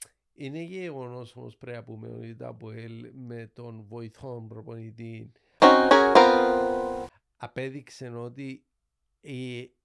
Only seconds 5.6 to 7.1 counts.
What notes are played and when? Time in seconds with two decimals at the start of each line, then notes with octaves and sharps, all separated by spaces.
5.62 C4 C#4 D#4 F#4
5.91 C#4 F#4 G#4 A#4
6.15 B3 C4 F4 A#4